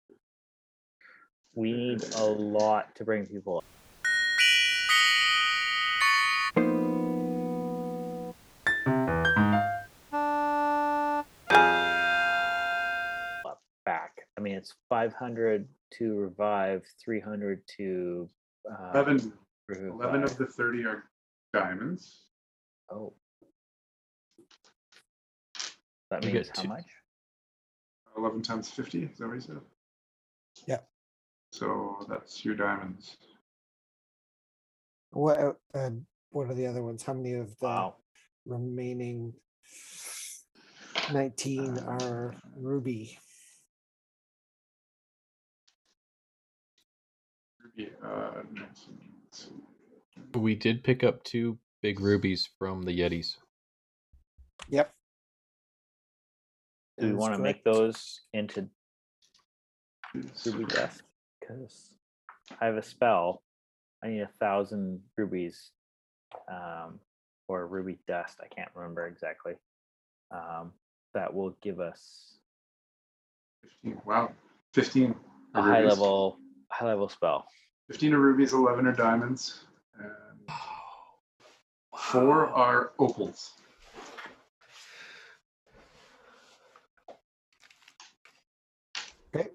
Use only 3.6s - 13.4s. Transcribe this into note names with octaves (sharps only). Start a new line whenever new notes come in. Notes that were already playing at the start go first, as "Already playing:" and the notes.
F#6 A#6
F#6 B6 D7 D#7 F7 F#7
D#6 A#6 B6 C#7 G7
C#6 A6 C#7
F3 A#3 B3 D#4 C5
A6
C3
E2
G6
G#2
F5
D4
F2 G3 G#4 F5 G#5 F6 G6 D#7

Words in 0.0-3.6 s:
we need a lot to bring people